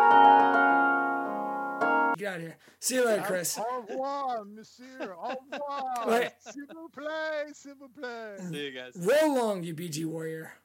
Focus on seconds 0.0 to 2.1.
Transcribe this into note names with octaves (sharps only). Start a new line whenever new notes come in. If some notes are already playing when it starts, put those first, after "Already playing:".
Already playing: B3 F#4 G#4 A#4 C#5
C#3 F#3 C#4 D#5 F#5
F5 G#5
D#5 F#5
C#5 F5
F3 B3
F3 G#3 C#4
D#3 A#3 C#4 C#5 F5